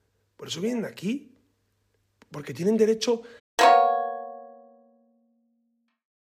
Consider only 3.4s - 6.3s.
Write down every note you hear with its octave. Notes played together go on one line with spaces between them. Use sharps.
A#3 B3 C#5